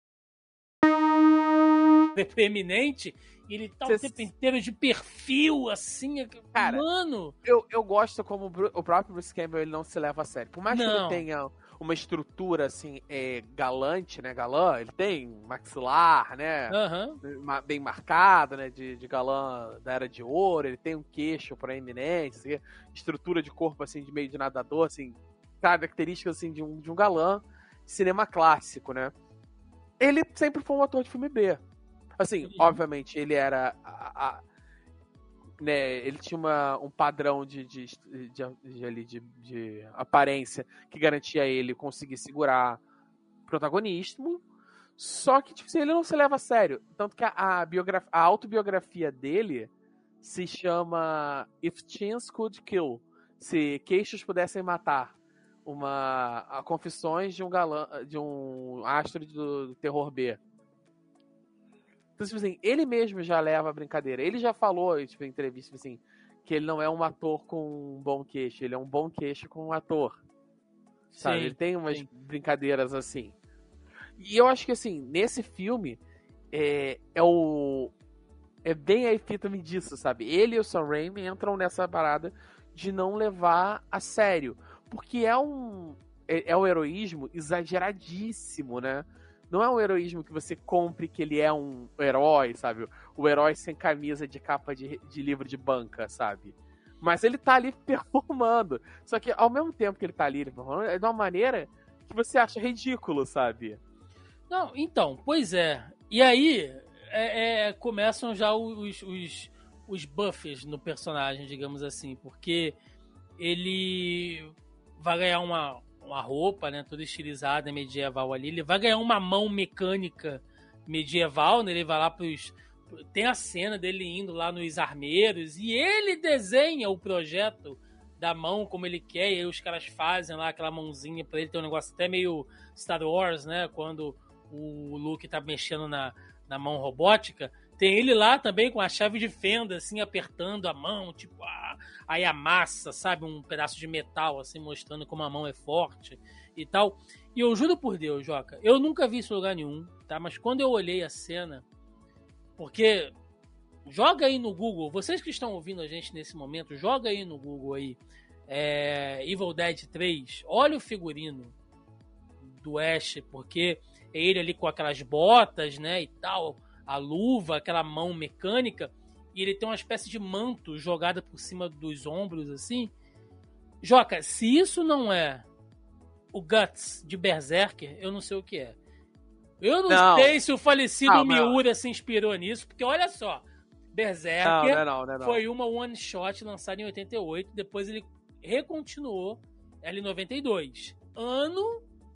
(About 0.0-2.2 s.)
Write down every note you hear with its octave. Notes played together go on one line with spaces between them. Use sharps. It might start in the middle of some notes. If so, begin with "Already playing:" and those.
D#4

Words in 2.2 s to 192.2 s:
preeminente, e ele tá Cê... o tempo inteiro de perfil, assim, Cara, mano. Eu, eu gosto como o próprio Bruce Campbell ele não se leva a sério. Por mais não. que ele tenha uma estrutura assim é, galante, né, galã, ele tem maxilar, né, uhum. bem marcado, né, de, de galã da era de ouro, ele tem um queixo proeminente, assim, estrutura de corpo assim de meio de nadador, assim, características assim de um, de um galã de cinema clássico, né. Ele sempre foi um ator de filme B. Assim, obviamente, ele era a, a né, ele tinha uma, um padrão de, de, de, de, de, aparência que garantia ele conseguir segurar protagonismo, só que tipo, assim, ele não se leva a sério. Tanto que a, a, biografia, a autobiografia dele se chama If Chance Could Kill. Se queixos pudessem matar. Uma a confissões de um galã, de um astro do, do terror B. Então, tipo assim, ele mesmo já leva a brincadeira. Ele já falou, tipo, em entrevista, tipo assim, que ele não é um ator com um bom queixo, ele é um bom queixo com um ator. Sabe? Sim, ele tem umas sim. brincadeiras assim. E eu acho que, assim, nesse filme, é, é o. É bem a epítome disso, sabe? Ele e o Sam Raimi entram nessa parada de não levar a sério. Porque é um. É, é um heroísmo exageradíssimo, né? Não é um heroísmo que você compre que ele é um herói, sabe? O herói sem camisa de capa de, de livro de banca, sabe? Mas ele tá ali performando. Só que ao mesmo tempo que ele tá ali performando, é de uma maneira que você acha ridículo, sabe? Não, então, pois é. E aí é, é, começam já os, os, os buffs no personagem, digamos assim, porque ele vai ganhar uma, uma roupa, né, toda estilizada, medieval ali, ele vai ganhar uma mão mecânica medieval, né, ele vai lá pros... Tem a cena dele indo lá nos armeiros e ele desenha o projeto da mão como ele quer, e aí os caras fazem lá aquela mãozinha pra ele, tem um negócio até meio Star Wars, né, quando o Luke tá mexendo na, na mão robótica, tem ele lá também com a chave de fenda, assim, apertando a mão, tipo, ah, aí amassa, sabe? Um pedaço de metal, assim, mostrando como a mão é forte e tal. E eu juro por Deus, Joca, eu nunca vi isso em lugar nenhum, tá? Mas quando eu olhei a cena, porque joga aí no Google, vocês que estão ouvindo a gente nesse momento, joga aí no Google aí, é, Evil Dead 3, olha o figurino do Ash, porque ele ali com aquelas botas, né, e tal, a luva, aquela mão mecânica, e ele tem uma espécie de manto jogada por cima dos ombros, assim. Joca, se isso não é o Guts de Berserker, eu não sei o que é. Eu não, não. sei se o falecido não, Miura se inspirou nisso, porque olha só, Berserker não, não, foi uma one shot lançada em 88, depois ele recontinuou ela em 92, ano